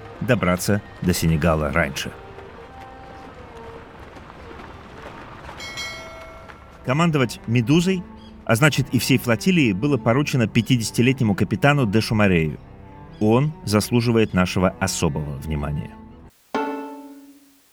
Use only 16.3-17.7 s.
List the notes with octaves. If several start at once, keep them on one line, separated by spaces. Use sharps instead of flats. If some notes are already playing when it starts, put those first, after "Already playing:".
C#4 D4 A4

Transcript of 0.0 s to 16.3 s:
добраться до Сенегала раньше. Командовать «Медузой», а значит и всей флотилии, было поручено 50-летнему капитану де Шумарею. Он заслуживает нашего особого внимания.